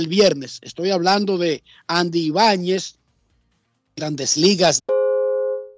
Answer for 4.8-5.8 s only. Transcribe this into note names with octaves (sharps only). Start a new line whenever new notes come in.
G#4 C5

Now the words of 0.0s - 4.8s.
el viernes. Estoy hablando de Andy Ibáñez, grandes ligas